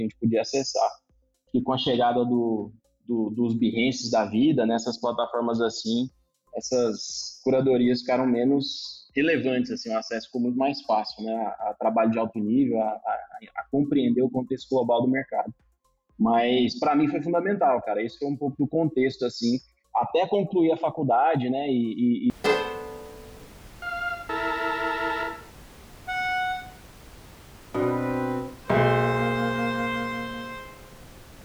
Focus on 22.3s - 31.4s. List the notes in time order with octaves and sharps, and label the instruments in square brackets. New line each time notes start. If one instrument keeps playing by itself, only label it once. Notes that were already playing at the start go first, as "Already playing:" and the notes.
[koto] B3 D4 A4 C5
[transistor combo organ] F5
E4 A4 A#4
[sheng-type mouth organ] F#5
[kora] B2 [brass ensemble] C4 B4 [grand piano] D4
[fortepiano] B1 [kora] G#3 [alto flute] A#3 [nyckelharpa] C5 C6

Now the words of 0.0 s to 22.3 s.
gente podia acessar. E com a chegada do, do, dos Behance da vida, nessas né, plataformas assim, essas curadorias ficaram menos relevantes, assim, o acesso ficou muito mais fácil, né, a, a trabalho de alto nível, a, a, a compreender o contexto global do mercado. Mas para mim foi fundamental, cara. Isso foi um pouco do contexto, assim, até concluir a faculdade, né, e, e,